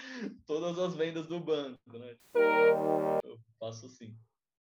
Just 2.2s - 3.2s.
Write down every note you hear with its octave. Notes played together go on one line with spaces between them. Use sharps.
D#2 D#3 G3 A#4